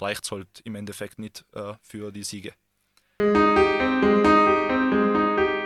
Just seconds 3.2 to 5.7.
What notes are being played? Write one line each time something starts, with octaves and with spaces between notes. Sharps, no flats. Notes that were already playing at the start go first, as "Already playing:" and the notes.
Already playing: G#3
D#4
G4
C4
G#3
D#4
G4
C4
G#3
D#4
G4